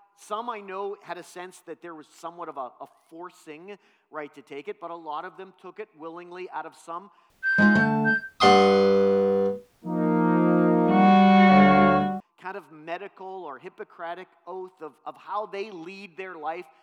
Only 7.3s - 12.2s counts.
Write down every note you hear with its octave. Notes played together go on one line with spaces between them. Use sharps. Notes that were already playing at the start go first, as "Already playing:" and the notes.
G6
G#3 D#4 F4
D3 A3 A5
G6
G2 F#5 C6 D#6
F3 A#3 D#4
G3 F#4
D2 C#5 F5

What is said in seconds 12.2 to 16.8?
kind of medical or Hippocratic oath of, of how they lead their life